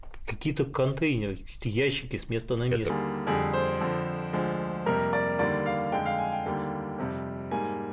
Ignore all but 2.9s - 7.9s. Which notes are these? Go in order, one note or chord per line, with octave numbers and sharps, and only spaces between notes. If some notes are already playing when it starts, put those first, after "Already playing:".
Already playing: D#2 D3 G3 A#3 G#4
F2 D3 G3 G#4
C5
F2 D3 F3
D2 D3 F3 G#3
F2 C3 G3 A#3 A#4
D5
D#2 D3 G3 A#3 D5
F5
F2 D3 G#3 G5
F5
G#5
G5
D#2 D3 G3 A#3
F2 C3 G3
G#2 G3 A#3 G#5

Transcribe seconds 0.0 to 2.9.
какие-то контейнеры, какие-то ящики с места на место.